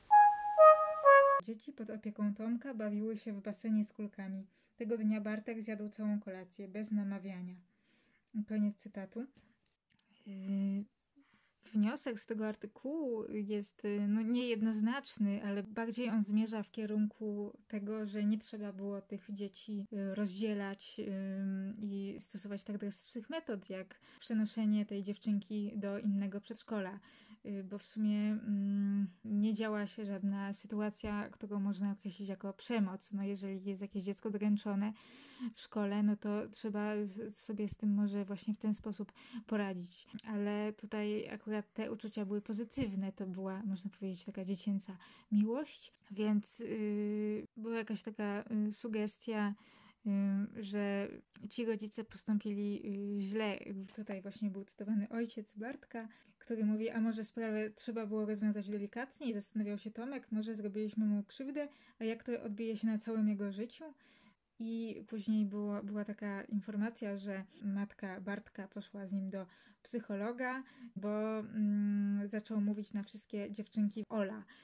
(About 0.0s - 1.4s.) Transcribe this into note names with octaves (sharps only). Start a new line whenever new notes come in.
G#5
D#5
C#5